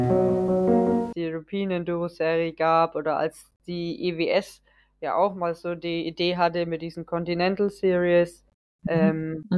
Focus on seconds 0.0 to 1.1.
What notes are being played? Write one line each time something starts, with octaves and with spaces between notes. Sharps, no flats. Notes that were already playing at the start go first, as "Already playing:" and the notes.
Already playing: B2
F#3
F#3
F#3
A#3
A#3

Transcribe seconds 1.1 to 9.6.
die European Enduro Serie gab oder als die EWS ja auch mal so die Idee hatte mit diesen Continental Series, mhm. ähm,